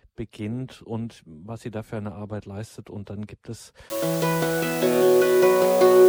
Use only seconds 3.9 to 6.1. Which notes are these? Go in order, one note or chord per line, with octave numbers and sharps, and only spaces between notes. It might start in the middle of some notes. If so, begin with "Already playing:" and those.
Already playing: E4 C#5
E3
E3 B4
E3 F#5
B3 E5
B2 C#5
B2
B2 B4
F#3 B4
F#3 G#4
B2 F#4